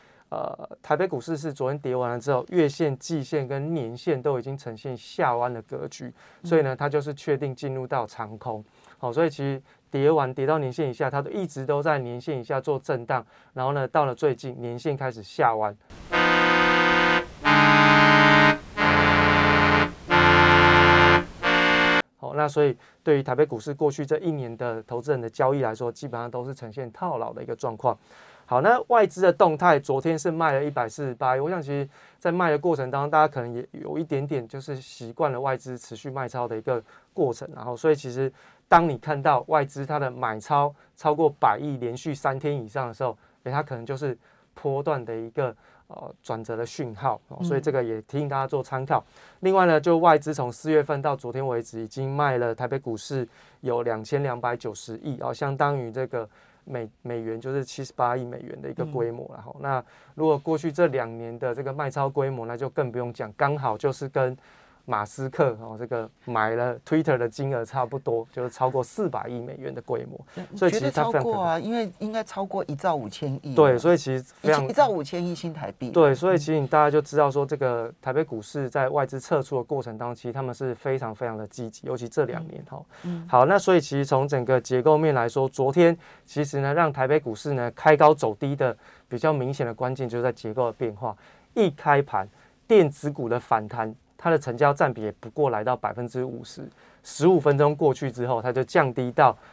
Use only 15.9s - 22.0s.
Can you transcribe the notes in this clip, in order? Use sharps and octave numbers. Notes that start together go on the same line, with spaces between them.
F3 B3 D#4
D3 G#3 D#4
F2 D3 G#3
F2 D3 F3
F3 A#3 D4 F#4